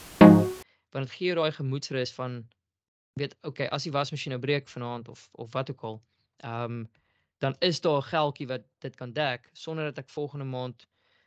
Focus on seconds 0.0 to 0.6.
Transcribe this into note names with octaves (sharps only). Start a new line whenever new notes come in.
G#2 F3 G#3 D#4 F#4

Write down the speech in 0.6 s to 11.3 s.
Want dit gee jou daai gemoedsrus van weet okay, as die wasmasjien nou breek vanaand of of wat ook al, ehm um, dan is daar 'n geldjie wat dit kan dek sonder dat ek volgende maand